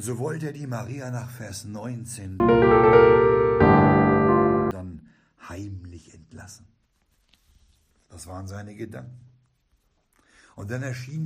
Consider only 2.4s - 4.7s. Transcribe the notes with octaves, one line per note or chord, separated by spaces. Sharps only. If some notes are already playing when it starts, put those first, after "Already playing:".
Already playing: C2 A#2 F4
A#4
G4
A4
A4
A#4
A1 G2 D3 G4
F4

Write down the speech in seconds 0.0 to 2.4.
so wollte er die Maria nach Vers 19